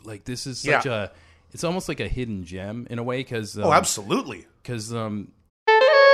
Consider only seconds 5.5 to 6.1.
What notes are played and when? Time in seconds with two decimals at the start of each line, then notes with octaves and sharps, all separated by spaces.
5.68 A4
5.81 C5
5.88 D#5
5.93 C#5